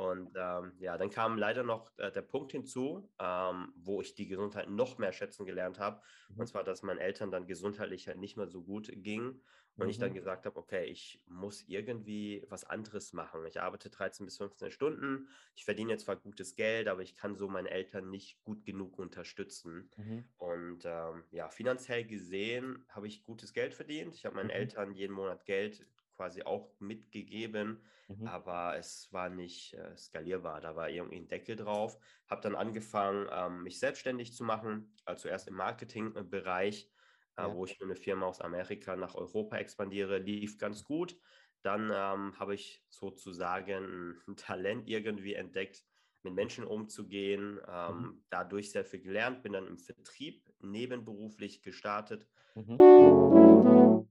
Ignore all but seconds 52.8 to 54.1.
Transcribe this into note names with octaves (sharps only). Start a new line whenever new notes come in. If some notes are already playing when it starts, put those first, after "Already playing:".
Already playing: D4 F#4
F#2 C#3 F#3 A3
G2 F#3 A3 C#4 E4
A2 F#3 A3 B3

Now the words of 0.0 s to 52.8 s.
Und ähm, ja, dann kam leider noch äh, der Punkt hinzu, ähm, wo ich die Gesundheit noch mehr schätzen gelernt habe. Mhm. Und zwar, dass meinen Eltern dann gesundheitlich halt nicht mehr so gut ging. Und ich dann Mhm. gesagt habe, okay, ich muss irgendwie was anderes machen. Ich arbeite 13 bis 15 Stunden. Ich verdiene jetzt zwar gutes Geld, aber ich kann so meine Eltern nicht gut genug unterstützen. Mhm. Und ähm, ja, finanziell gesehen habe ich gutes Geld verdient. Ich habe meinen Mhm. Eltern jeden Monat Geld quasi auch mitgegeben, Mhm. aber es war nicht äh, skalierbar. Da war irgendwie ein Deckel drauf. Habe dann angefangen, ähm, mich selbstständig zu machen, also zuerst im Marketingbereich, Ja. wo ich für eine Firma aus Amerika nach Europa expandiere. Lief ganz gut. Dann ähm, habe ich sozusagen ein Talent irgendwie entdeckt, mit Menschen umzugehen, ähm, dadurch sehr viel gelernt, bin dann im Vertrieb nebenberuflich gestartet Mhm.